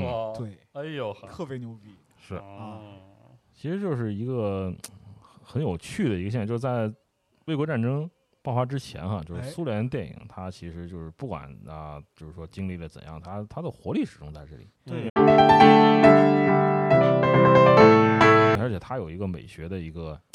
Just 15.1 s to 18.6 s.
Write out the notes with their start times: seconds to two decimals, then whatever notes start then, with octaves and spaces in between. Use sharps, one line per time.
15.16 D3 A3 G4
15.27 E5
15.38 G5
15.49 A5
15.60 D3 A3 G5
16.03 D3 G3 E5
16.47 D3 G3
16.90 C3 E3 G3 E5
17.01 D5
17.23 C5
17.34 C3 E3 G3 C5
17.45 C5
17.55 C5
17.66 D5
17.77 A2 A3 A4
18.21 A2 A3 E4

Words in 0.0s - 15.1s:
吗？，对，哎呦，特别牛逼。是，啊，其实就是一个很有趣的一个现象，就是在卫国战争爆发之前哈，就是哎。苏联电影它其实就是不管啊，就是说经历了怎样，它它的活力始终在这里，对。